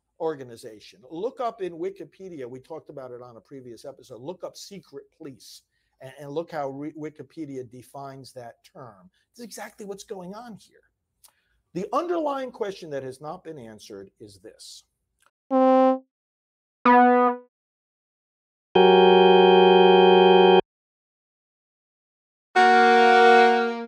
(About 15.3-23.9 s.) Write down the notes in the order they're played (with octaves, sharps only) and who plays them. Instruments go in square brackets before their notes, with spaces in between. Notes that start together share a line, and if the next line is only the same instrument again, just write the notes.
[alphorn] C4
[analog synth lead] B3
[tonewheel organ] F#3 F#4 G4 A#4 G#5 G6
[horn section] A#3 [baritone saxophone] F#4